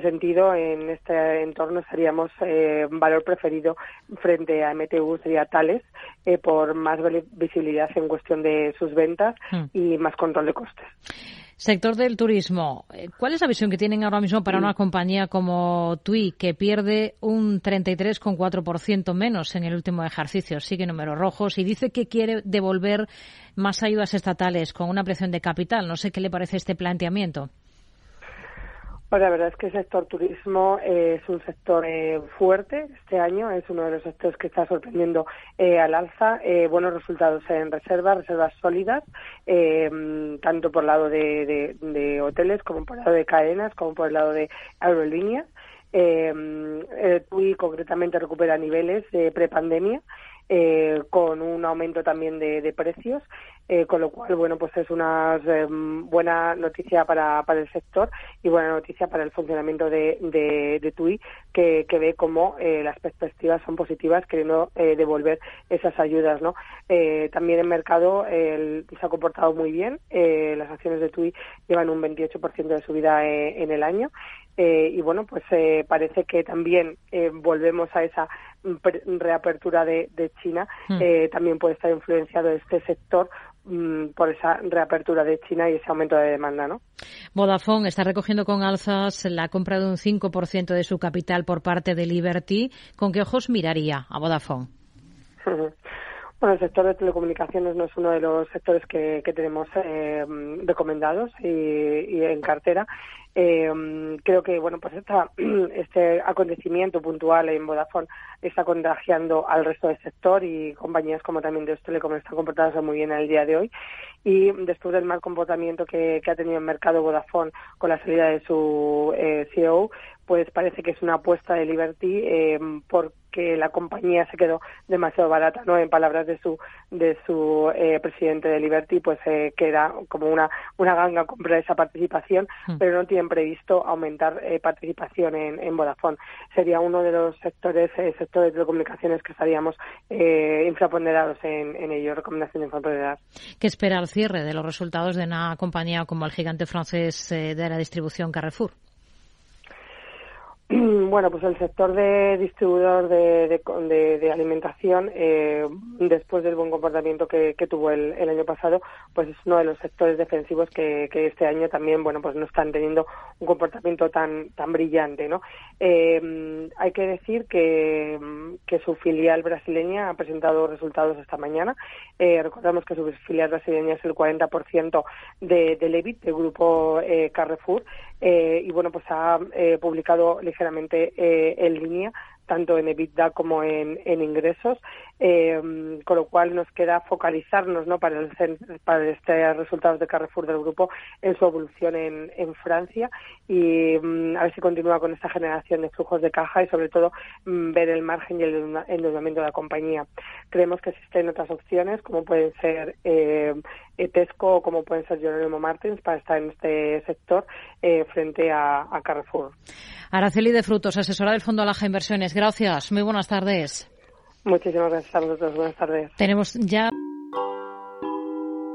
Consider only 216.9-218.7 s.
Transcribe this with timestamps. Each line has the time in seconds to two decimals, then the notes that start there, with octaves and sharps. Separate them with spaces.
216.92 D4
217.33 G3 B4 A5 B5 C#6
218.02 D#4 G#5 B5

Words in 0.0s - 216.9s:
sentido, en este entorno seríamos eh, valor preferido frente a MTU sería Tales eh, por más visibilidad en cuestión de sus ventas hmm. y más control de costes. Sector del turismo. Eh, ¿Cuál es la visión que tienen ahora mismo para una compañía como TUI, que pierde un 33,4% menos en el último ejercicio? Sigue números rojos y dice que quiere devolver más ayudas estatales con una presión de capital. No sé qué le parece este planteamiento. Pues la verdad es que el sector turismo eh, es un sector eh, fuerte este año, es uno de los sectores que está sorprendiendo eh, al alza, buenos resultados en reservas, reservas sólidas, tanto por el lado de, hoteles como por el lado de cadenas, como por el lado de aerolíneas. Eh, TUI concretamente recupera niveles de prepandemia eh, con un aumento también de, precios, eh, con lo cual, bueno, pues es una eh, buena noticia para, para el sector y buena noticia para el funcionamiento de, de, TUI, que, que ve como las perspectivas son positivas, queriendo devolver esas ayudas, ¿no? también en mercado se ha comportado muy bien, las acciones de TUI llevan un 28% de subida en el año y bueno, pues parece que también volvemos a esa reapertura de, China, eh, también puede estar influenciado este sector mm, por esa reapertura de China y ese aumento de demanda, ¿no? Vodafone está recogiendo con alzas la compra de un 5% de su capital por parte de Liberty. ¿Con qué ojos miraría a Vodafone? Bueno, el sector de telecomunicaciones no es uno de los sectores que, tenemos eh, recomendados y, en cartera. Eh, creo que bueno, pues esta, este acontecimiento puntual en Vodafone está contagiando al resto del sector y compañías como también de Telecom están comportadas muy bien en el día de hoy. Y después del mal comportamiento que, ha tenido el mercado Vodafone con la salida de su eh, CEO, pues parece que es una apuesta de Liberty eh, porque la compañía se quedó demasiado barata, ¿no? En palabras de su de su eh, presidente de Liberty, pues eh, queda como una una ganga comprar esa participación, hmm. pero no tienen previsto aumentar eh, participación en, en, Vodafone. Sería uno de los sectores eh, sectores de telecomunicaciones que estaríamos infraponderados en, en ello, recomendación de infraponderar. ¿Qué espera el cierre de los resultados de una compañía como el gigante francés de la distribución Carrefour? Bueno, pues el sector de distribuidor de, de, alimentación, eh, después del buen comportamiento que, tuvo el, año pasado, pues es uno de los sectores defensivos que, este año también, bueno, pues no están teniendo un comportamiento tan tan brillante, ¿no? Eh, hay que decir que, su filial brasileña ha presentado resultados esta mañana. Eh, recordamos que su filial brasileña es el 40% de, del EBIT del grupo Carrefour y, bueno, pues ha publicado ligeramente eh, en línea tanto en EBITDA como en, ingresos, eh, con lo cual nos queda focalizarnos ¿no? para, el, para este resultados de Carrefour del grupo en su evolución en, en Francia y mm, a ver si continúa con esta generación de flujos de caja y sobre todo mm, ver el margen y el endeudamiento de la compañía. Creemos que existen otras opciones como pueden ser eh, Tesco o como pueden ser Jerónimo Martins para estar en este sector eh, frente a, a Carrefour. Araceli de Frutos, asesora del Fondo Alaja Inversiones. Gracias. Muy buenas tardes. Muchísimas gracias a vosotros. Buenas tardes. Tenemos ya